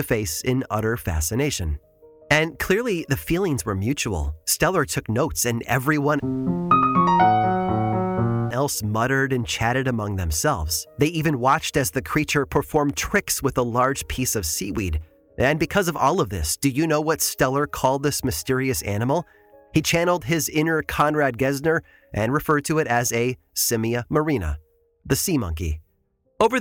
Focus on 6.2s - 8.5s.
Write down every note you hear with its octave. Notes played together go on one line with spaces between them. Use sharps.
C3
F3
C3 D#6
D#6
F3 C#6
A#5
A2 F#5
F#3
A2
F#3
A#2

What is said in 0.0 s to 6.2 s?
face in utter fascination. And clearly, the feelings were mutual. Steller took notes, and everyone